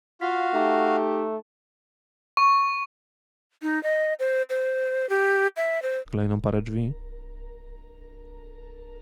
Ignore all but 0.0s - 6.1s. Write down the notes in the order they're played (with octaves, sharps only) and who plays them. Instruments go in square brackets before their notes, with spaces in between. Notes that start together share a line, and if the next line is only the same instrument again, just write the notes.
[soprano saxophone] F4 [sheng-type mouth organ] F#4 F5 [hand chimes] B6
[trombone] A3 [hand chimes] D#4 E5 A#5 [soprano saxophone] G4
[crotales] C#6
[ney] D#4
D#5
C5
C5
G4
E5
C5